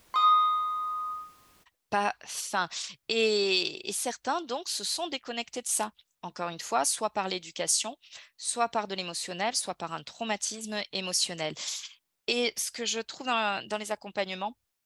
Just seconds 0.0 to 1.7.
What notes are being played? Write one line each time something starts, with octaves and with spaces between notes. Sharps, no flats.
C6 D#6